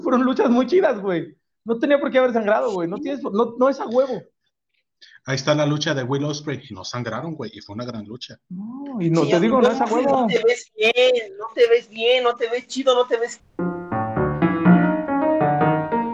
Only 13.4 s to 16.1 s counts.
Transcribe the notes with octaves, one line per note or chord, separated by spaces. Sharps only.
F3
A2
D2
E3
A#1
D#4
C#4
D#4
D3
D#3
A#3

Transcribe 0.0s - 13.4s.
Fueron luchas muy chidas, güey. No tenía por qué haber sangrado, güey. No, tienes, no, no es a huevo. Ahí está la lucha de Will Ospreay. No sangraron, güey, y fue una gran lucha. No, y no te digo, no es a huevo. No te ves bien, no te ves bien, no te ves chido, no te ves